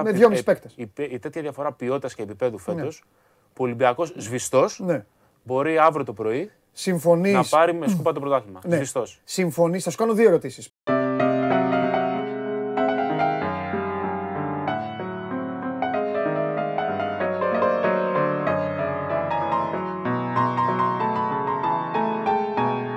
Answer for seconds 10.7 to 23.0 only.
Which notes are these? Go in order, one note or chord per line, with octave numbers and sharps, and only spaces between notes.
C3 D5 E5
C3 D#5 F5
F5
F#3 E5 F#5
D#5 F5
C3
E5 F#5
G#3
G#3
C4 E5 F#5
F#5
F5 G5
D#3
F5 G5
F#2
G3
F#2
D3
A2 E5 F#5
F#3
C4
C4
F#5
G#3 D#5 F5
D5 E5
D#3
D5 E5
G#3 D#5 F5
E5 F#5
G2
D#5 F5
F#3 C#5 D#5
C5 D5
A#3 D#5
C5 D5
F#3 C#5 D#5
D3 C5 D5
F#2 C#5 D#5
C#3 D5 E5
E3 D5 E5
G#5 A#5
E3
A#5 C6
F#3
B2
B2 A#5 C6
A#5 C6
F#3
A#5 C6
A3 A5 B5
A5 B5
C#3 A5 B5
A#5 C6
E3 A5 B5
A3 G#5 A#5
G#3 G5 A5
B2 G#5 A#5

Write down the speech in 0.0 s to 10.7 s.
με πι- δυόμισι ε, παίκτες. η, πε- η τέτοια διαφορά ποιότητας και επίπεδου φέτος που ο Ολυμπιακός σβηστός Ναι. μπορεί αύριο το πρωί Συμφωνεί. να πάρει με σκούπα το πρωτάθλημα. Ναι. Σβηστός. Συμφωνεί, θα σου κάνω δύο ερωτήσεις.